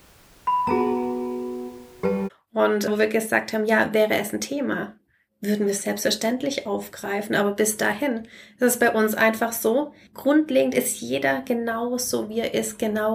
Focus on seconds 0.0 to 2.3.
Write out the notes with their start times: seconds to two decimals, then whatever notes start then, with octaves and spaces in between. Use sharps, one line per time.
0.47 B5
0.67 B3 F#4 G#4 A5 A#5
2.03 G3 G4 B4 A5